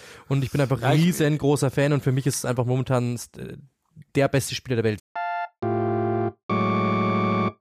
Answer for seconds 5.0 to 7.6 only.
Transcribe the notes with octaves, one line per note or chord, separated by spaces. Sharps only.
F5 A5
A2 F4 G4
A2 F#3 G#3 C#6 D6